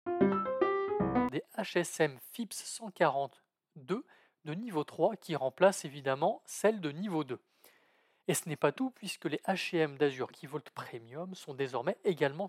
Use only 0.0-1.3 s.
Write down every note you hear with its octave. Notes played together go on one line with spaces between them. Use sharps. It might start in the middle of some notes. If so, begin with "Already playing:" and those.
F4
G3
E6
C5
G4
G#4
C2
B3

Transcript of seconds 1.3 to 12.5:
des HSM FIPS 142 de niveau 3 qui remplace évidemment celle de niveau 2. Et ce n'est pas tout puisque les HM d'Azure Key Vault Premium sont désormais également